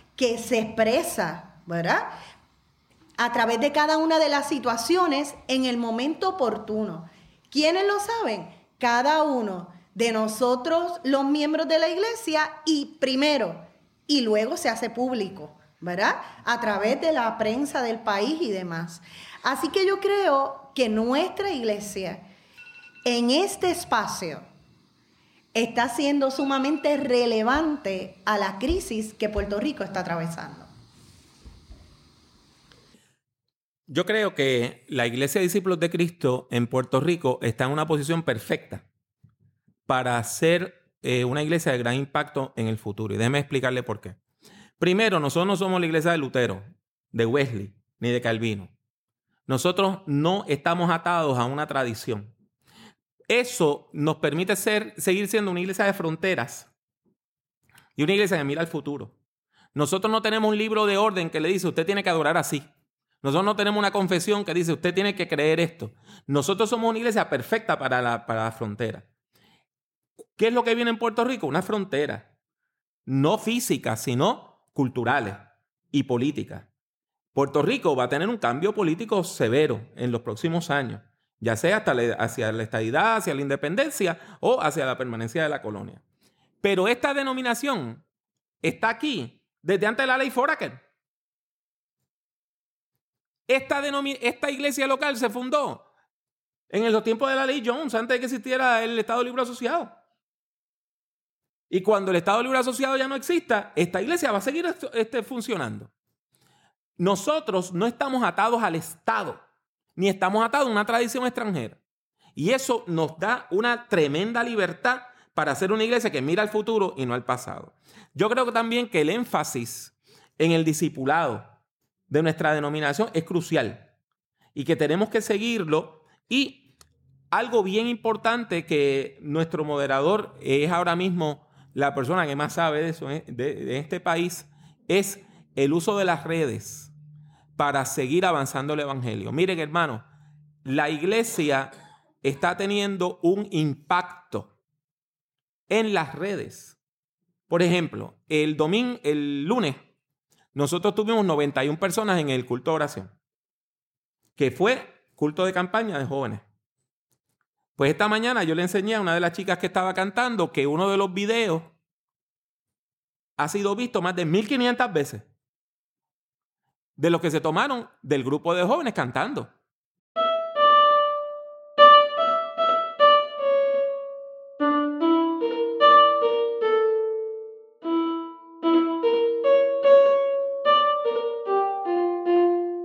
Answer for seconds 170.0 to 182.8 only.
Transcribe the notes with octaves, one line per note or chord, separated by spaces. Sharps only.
E5
D5
D5
E5
E5
D5
C#5
D4
E4
A#4
D5
A#4
A4
E4
E4
A#4
C#5
C#5
D5
A#4
G4
F4
F4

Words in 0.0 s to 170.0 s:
que se expresa, ¿verdad? A través de cada una de las situaciones en el momento oportuno. ¿Quiénes lo saben? Cada uno de nosotros, los miembros de la iglesia, y primero, y luego se hace público, ¿verdad? A través de la prensa del país y demás. Así que yo creo que nuestra iglesia en este espacio está siendo sumamente relevante a la crisis que Puerto Rico está atravesando. Yo creo que la Iglesia de Discípulos de Cristo en Puerto Rico está en una posición perfecta para ser eh, una iglesia de gran impacto en el futuro. Y déjeme explicarle por qué. Primero, nosotros no somos la iglesia de Lutero, de Wesley, ni de Calvino. Nosotros no estamos atados a una tradición. Eso nos permite ser, seguir siendo una iglesia de fronteras y una iglesia que mira al futuro. Nosotros no tenemos un libro de orden que le dice usted tiene que adorar así. Nosotros no tenemos una confesión que dice usted tiene que creer esto. Nosotros somos una iglesia perfecta para la, para la frontera. ¿Qué es lo que viene en Puerto Rico? Una frontera. No física, sino culturales y políticas. Puerto Rico va a tener un cambio político severo en los próximos años ya sea hasta hacia la estadidad, hacia la independencia o hacia la permanencia de la colonia. Pero esta denominación está aquí desde antes de la ley Foraker. Esta, esta iglesia local se fundó en los tiempos de la ley Jones, antes de que existiera el Estado Libre Asociado. Y cuando el Estado Libre Asociado ya no exista, esta iglesia va a seguir este, funcionando. Nosotros no estamos atados al Estado ni estamos atados a una tradición extranjera. Y eso nos da una tremenda libertad para hacer una iglesia que mira al futuro y no al pasado. Yo creo también que el énfasis en el discipulado de nuestra denominación es crucial y que tenemos que seguirlo. Y algo bien importante que nuestro moderador es ahora mismo la persona que más sabe de eso, ¿eh? de este país, es el uso de las redes para seguir avanzando el Evangelio. Miren, hermano, la iglesia está teniendo un impacto en las redes. Por ejemplo, el domingo, el lunes, nosotros tuvimos 91 personas en el culto de oración, que fue culto de campaña de jóvenes. Pues esta mañana yo le enseñé a una de las chicas que estaba cantando que uno de los videos ha sido visto más de 1500 veces de los que se tomaron del grupo de jóvenes cantando.